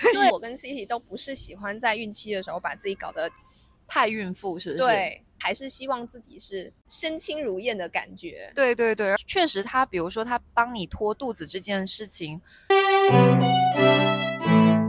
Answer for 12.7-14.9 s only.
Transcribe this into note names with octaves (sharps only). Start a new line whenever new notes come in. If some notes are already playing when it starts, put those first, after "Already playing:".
Already playing: G4
C3 F#3 B3
F#5
C3 G3 D4 E5
A2 E3 A3 E4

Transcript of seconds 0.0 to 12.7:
对 我跟 Cici 都不是喜欢在孕期的时候把自己搞得 太孕妇，是不是？对，还是希望自己是身轻如燕的感觉。对对对，确实，他比如说他帮你拖肚子这件事情，